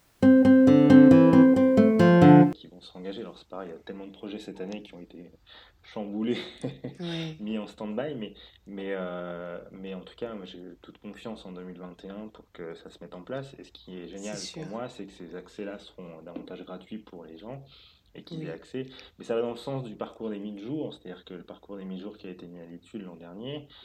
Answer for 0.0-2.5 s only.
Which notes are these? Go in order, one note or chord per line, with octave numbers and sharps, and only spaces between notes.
C4
C4
D3
C4
E3
C4
C4
A3
F3
D3